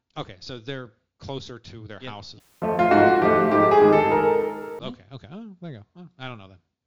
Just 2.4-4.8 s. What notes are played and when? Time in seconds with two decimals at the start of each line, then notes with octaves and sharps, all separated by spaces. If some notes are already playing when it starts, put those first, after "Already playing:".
2.62 F3 A3
2.79 F4
2.91 G#2 F#4
3.22 F3 A3 G4
3.51 G#2 G4
3.71 G#4
3.81 D#3 G#3
3.92 A4
4.12 A#4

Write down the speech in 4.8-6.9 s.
Mhm. Okay, okay. Oh, there you go. Oh, I don't know then.